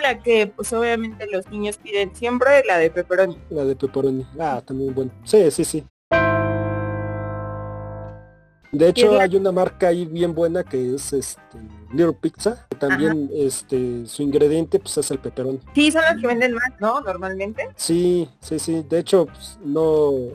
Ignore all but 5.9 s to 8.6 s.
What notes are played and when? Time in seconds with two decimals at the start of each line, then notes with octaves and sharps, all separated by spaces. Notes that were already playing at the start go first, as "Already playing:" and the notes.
6.11 G#1 E4 C6 G6 D7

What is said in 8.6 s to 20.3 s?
De hecho hay una marca ahí bien buena que es este Little Pizza. También este su ingrediente pues es el pepperoni. Sí, son los que venden más, ¿no? Normalmente. Sí, sí, sí. De hecho, pues, no